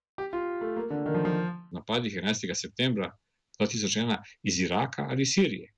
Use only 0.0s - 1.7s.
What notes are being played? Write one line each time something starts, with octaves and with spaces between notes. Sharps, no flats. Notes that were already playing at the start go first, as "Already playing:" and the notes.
G4
F4
A3
A#3
D3
D#3
F3
F3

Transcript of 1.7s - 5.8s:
v napadih 11. septembra 2001 iz Iraka ali Sirije.